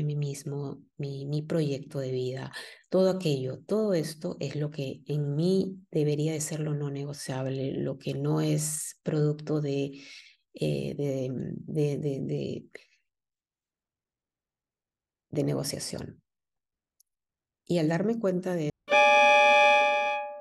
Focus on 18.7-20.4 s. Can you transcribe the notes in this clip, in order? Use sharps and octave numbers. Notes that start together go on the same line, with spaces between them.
D5 G#5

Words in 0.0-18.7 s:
mí mismo, mi, mi proyecto de vida, todo aquello, todo esto es lo que en mí debería de ser lo no negociable, lo que no es producto de, eh, de, de, de, de negociación. Y al darme cuenta de